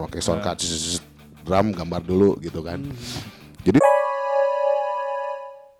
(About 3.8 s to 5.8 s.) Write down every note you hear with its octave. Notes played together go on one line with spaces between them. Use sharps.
C#5 D5 G#5 B5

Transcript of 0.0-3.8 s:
make sound card, zzz, drum gambar dulu gitu kan. Jadi